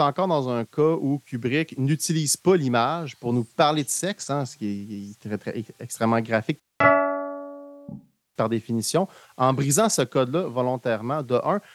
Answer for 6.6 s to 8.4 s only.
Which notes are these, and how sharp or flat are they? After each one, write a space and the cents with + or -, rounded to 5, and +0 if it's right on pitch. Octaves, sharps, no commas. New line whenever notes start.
C#4 +45 E5 +0